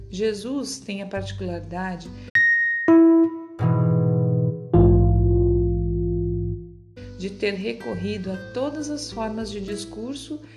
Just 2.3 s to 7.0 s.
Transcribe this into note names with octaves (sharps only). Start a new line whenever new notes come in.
A#6
E4
G#2 B2 E3
A#1 G#2 E3 F4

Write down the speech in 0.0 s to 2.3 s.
Jesus tem a particularidade